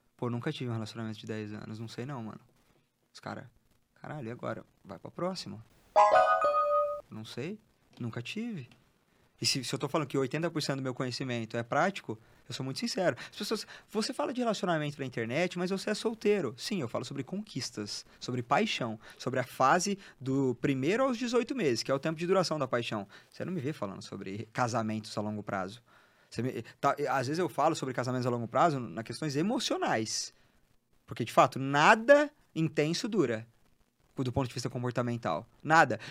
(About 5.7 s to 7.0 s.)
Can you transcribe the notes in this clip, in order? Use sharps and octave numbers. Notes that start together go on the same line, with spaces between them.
D#5 G#5 B5 C6
C#5 D#5 E5 F#5 D#6 F#6
D5 D#6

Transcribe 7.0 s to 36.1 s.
Não sei, nunca tive. E se, se eu tô falando que 80% do meu conhecimento é prático, eu sou muito sincero. As pessoas, você fala de relacionamento na internet, mas você é solteiro. Sim, eu falo sobre conquistas, sobre paixão, sobre a fase do primeiro aos 18 meses, que é o tempo de duração da paixão. Você não me vê falando sobre casamentos a longo prazo. Me, tá, às vezes eu falo sobre casamentos a longo prazo na questões emocionais. Porque, de fato, nada intenso dura. Do ponto de vista comportamental. Nada.